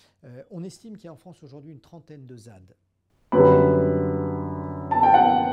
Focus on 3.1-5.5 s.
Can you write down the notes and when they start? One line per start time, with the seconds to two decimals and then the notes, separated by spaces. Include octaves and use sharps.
3.32 F#2 D3 G3 B4 B5
4.91 A5
5.03 G5
5.14 F#5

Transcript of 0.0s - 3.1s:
Euh, on estime qu'il y a en France aujourd'hui une trentaine de ZAD